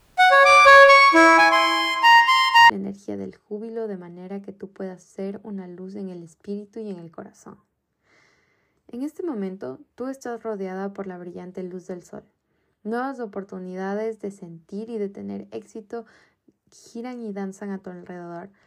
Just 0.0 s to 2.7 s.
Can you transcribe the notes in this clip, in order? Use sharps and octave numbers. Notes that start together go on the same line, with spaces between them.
F#5
C#5
D6
C#5
C#6
E4
G#5
C6
A#5
C6
A#5